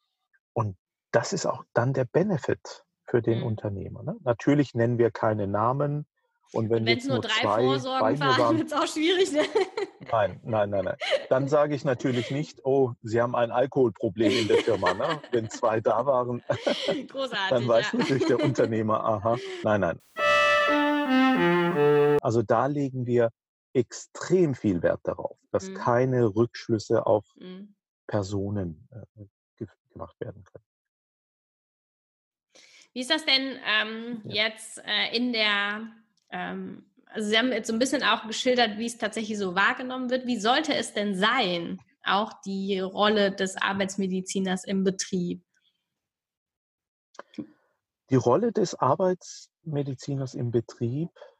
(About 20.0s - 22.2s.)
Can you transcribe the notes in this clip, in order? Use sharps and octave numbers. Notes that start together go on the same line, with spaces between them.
D5 E5
D4
C4
F3
D3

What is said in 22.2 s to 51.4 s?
Also da legen wir extrem viel Wert darauf, dass mhm. keine Rückschlüsse auf mhm. Personen äh, gemacht werden können. Wie ist das denn ähm, ja. jetzt äh, in der ähm, also Sie haben jetzt so ein bisschen auch geschildert, wie es tatsächlich so wahrgenommen wird. Wie sollte es denn sein, auch die Rolle des Arbeitsmediziners im Betrieb? Die Rolle des Arbeitsmediziners im Betrieb,